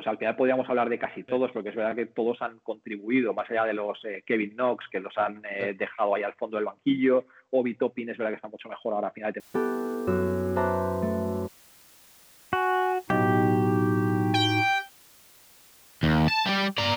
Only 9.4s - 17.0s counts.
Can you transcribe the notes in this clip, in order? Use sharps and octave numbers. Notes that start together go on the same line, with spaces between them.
B3 E4 G4 A4
F#2 F#4 E6 E7
B4 C5 E5 A5 A#5 D6
A3
F#4 G#5
B1 A2 D#4 F#4 G4
G5
D#2
A5
G3 G4
D5 A#5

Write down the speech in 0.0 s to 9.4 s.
O sea, al final podríamos hablar de casi todos, porque es verdad que todos han contribuido, más allá de los eh, Kevin Knox, que los han eh, dejado ahí al fondo del banquillo, Obi Toppin es verdad que está mucho mejor ahora a final de